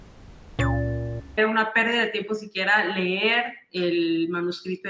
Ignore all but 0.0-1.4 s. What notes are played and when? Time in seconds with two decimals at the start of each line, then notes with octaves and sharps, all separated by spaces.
0.59 C#2 A#2 C#4 A6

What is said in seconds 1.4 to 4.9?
era una pérdida de tiempo siquiera leer el manuscrito